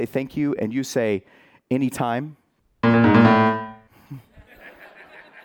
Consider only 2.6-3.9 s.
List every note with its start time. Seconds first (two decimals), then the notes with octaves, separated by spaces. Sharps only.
2.83 A#2
2.94 A#2
3.04 G#2
3.14 A#2
3.25 A2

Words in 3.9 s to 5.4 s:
you